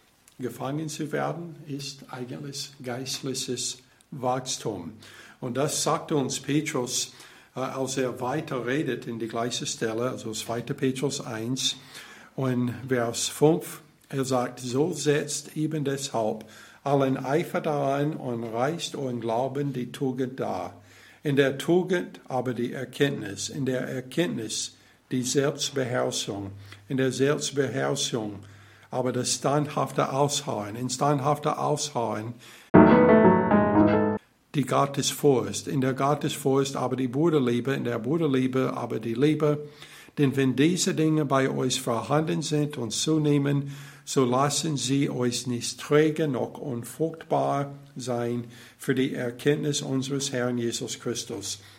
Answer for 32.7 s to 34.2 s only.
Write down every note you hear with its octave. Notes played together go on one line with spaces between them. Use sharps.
E2 D#3 F#3 A3
B3
A3
F#3
G#3
G#2 D#4
E3
A4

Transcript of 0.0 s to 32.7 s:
gefangen zu werden, ist eigentlich geistliches Wachstum. Und das sagt uns Petrus, äh, als er weiter redet in die gleiche Stelle, also 2. Petrus 1 und Vers 5. Er sagt, so setzt eben deshalb allen Eifer daran und reicht euren Glauben die Tugend dar. In der Tugend aber die Erkenntnis, in der Erkenntnis die Selbstbeherrschung, in der Selbstbeherrschung, aber das standhafte Ausharren, in standhafter Ausharren